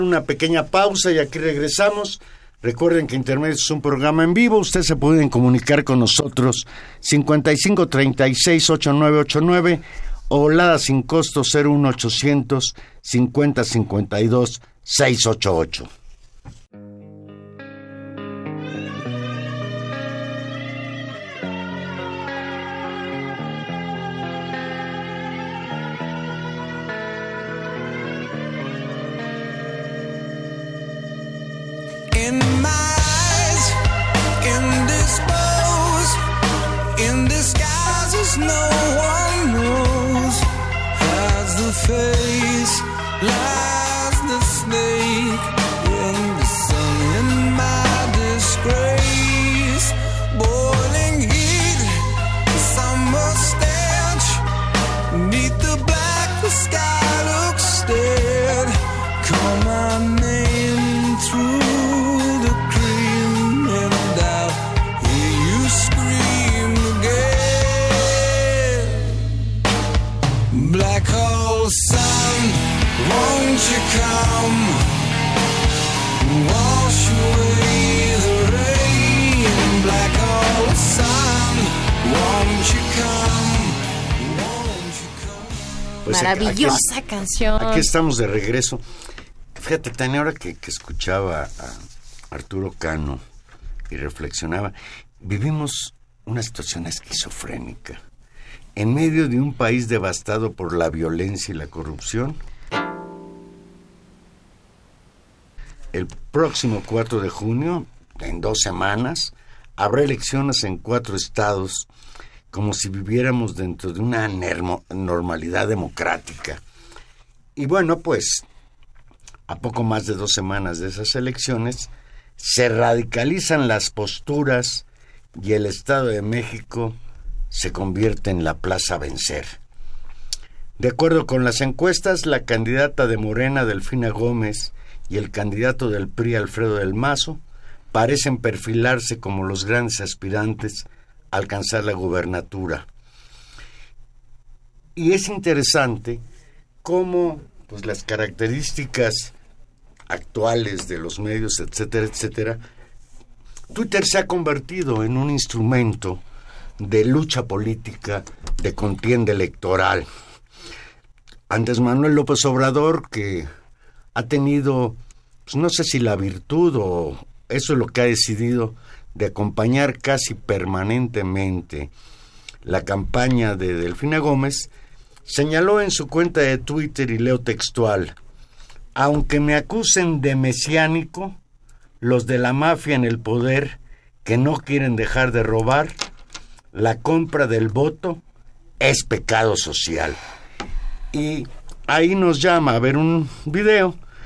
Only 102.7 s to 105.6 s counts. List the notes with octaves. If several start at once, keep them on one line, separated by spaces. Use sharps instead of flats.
F3 G3 A#3 D4 E4 F4